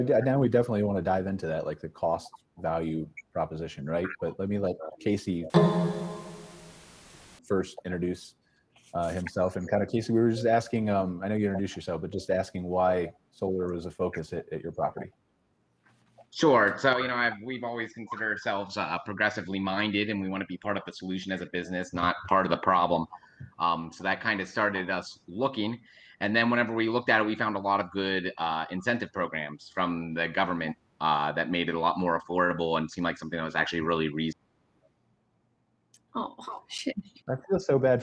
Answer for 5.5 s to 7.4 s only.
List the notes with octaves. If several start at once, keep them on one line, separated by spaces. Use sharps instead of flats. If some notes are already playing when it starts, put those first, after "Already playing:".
F3 G#3